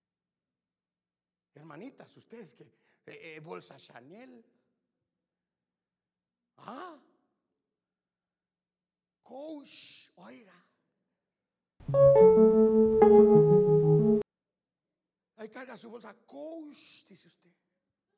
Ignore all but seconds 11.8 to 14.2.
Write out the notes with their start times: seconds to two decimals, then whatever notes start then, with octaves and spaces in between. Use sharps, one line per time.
11.88 C#3
11.94 C#5
12.04 C#2
12.16 A4
12.21 F#3
12.37 A3
12.53 A3
12.69 A3
12.86 C#2
13.02 A3 G#4
13.18 A3
13.35 D#3
13.50 F#3
13.67 D#3
13.83 D#3
13.99 A3